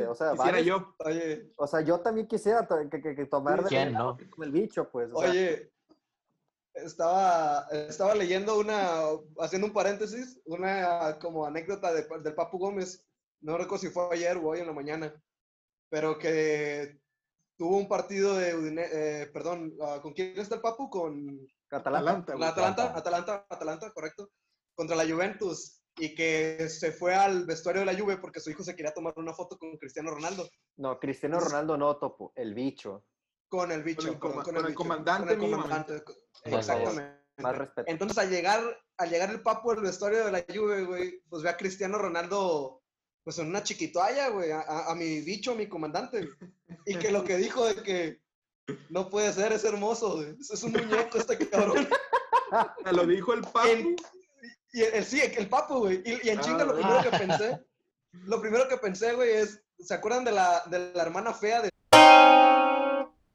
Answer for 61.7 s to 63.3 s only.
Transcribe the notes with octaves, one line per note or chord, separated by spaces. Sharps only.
C4 C#4 D#4 G5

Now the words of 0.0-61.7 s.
O sea, Quisiera varios- yo. Oye, o sea, yo también quisiera que, que- que tomar de ¿Quién no? el bicho, pues. o sea, oye, estaba, estaba leyendo una, haciendo un paréntesis, una como anécdota de- del Papu Gómez. No recuerdo si fue ayer o hoy en la mañana, pero que tuvo un partido de Udine- eh, perdón, ah, ¿con quién está el Papu? Con Atalanta. La. Atalanta, Atalanta, Atalanta, correcto, contra la Juventus y que se fue al vestuario de la Juve porque su hijo se quería tomar una foto con Cristiano Ronaldo, No, Cristiano Ronaldo no, Topo. El bicho. Con el bicho, Con el perdón, coma- con el bicho, comandante con el comandante, exactamente. Más respeto. Entonces al llegar, al llegar el papo del vestuario de la Juve, güey, pues ve a Cristiano Ronaldo pues en una chiquitoalla, güey, a, mi bicho, a mi comandante. Y que lo que dijo de que no puede ser, es hermoso, güey. Es un muñeco este cabrón. Lo dijo el Papu. En- y el, el- sí, el papo, güey. Y, y en Ah, chinga lo güey. primero que pensé, lo primero que pensé, güey, es, ¿se acuerdan de la, de la hermana fea de